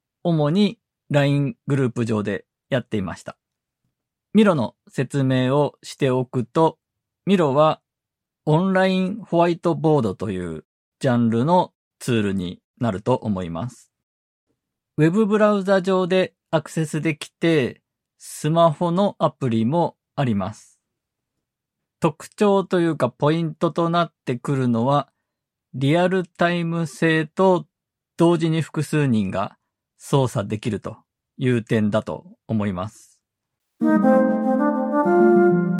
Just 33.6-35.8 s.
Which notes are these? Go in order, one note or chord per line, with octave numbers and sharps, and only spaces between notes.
A#3 D#4
A3
G3
A3 C4
C4
D4
C4
D4
G3 F4
A3
G3
F3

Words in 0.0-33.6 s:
主に LINE グループ上でやっていました。ミロの説明をしておくと、ミロはオンラインホワイトボードというジャンルのツールになると思います。ウェブブラウザ上でアクセスできて、スマホのアプリもあります。特徴というかポイントとなってくるのは、リアルタイム性と同時に複数人が操作できるという点だと思います。